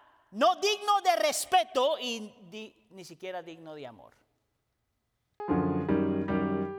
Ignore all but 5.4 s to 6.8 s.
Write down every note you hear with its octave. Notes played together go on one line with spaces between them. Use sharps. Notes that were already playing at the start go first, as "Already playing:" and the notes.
Already playing: G#4
F#2 D3 F3
F#2 D#3 G3
F#2 D#3 G3 G4